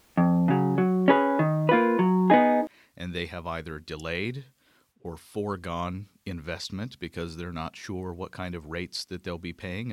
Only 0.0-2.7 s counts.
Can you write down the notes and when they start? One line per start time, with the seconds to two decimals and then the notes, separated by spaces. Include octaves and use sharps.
0.17 F2
0.48 C#3 F#3
0.78 F#3
1.08 C#4 G#4 B4
1.39 D#3
1.69 A#3 F4 B4
1.99 F#3
2.30 B3 D#4 G#4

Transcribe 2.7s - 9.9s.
and they have either delayed or foregone investment because they're not sure what kind of rates that they'll be paying